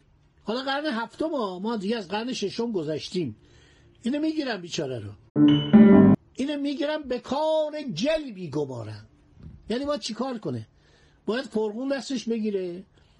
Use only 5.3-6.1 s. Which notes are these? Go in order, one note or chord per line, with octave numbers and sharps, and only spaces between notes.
D3
F#7
G3
G#1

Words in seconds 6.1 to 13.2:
اینو می‌گیرن به کار جلبی گمارن یعنی باید چیکار کنه؟ باید فرغون دستش بگیره.